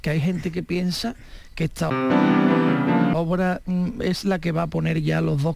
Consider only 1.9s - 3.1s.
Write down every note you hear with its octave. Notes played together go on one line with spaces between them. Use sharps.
C3
E3 G3 B3 D4
C3
E3 G3 B3 D4
C#3
F3 A#3 D4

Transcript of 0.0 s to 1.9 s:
que hay gente que piensa que esta